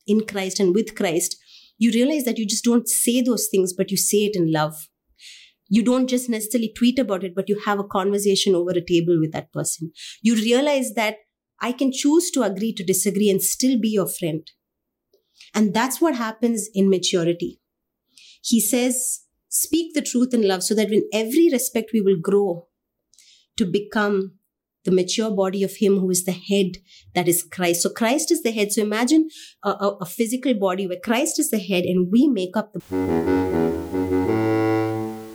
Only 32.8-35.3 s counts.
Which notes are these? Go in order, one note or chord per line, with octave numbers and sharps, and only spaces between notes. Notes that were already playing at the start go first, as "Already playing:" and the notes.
F#2
E2
F#2
E2
F#2
F#2
A2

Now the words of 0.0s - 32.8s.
in Christ and with Christ, you realize that you just don't say those things, but you say it in love you don't just necessarily tweet about it, but you have a conversation over a table with that person. You realize that I can choose to agree to disagree and still be your friend. And that's what happens in maturity. He says, speak the truth in love so that in every respect we will grow to become the mature body of him who is the head that is Christ. So Christ is the head. So imagine a, a, a physical body where Christ is the head and we make up the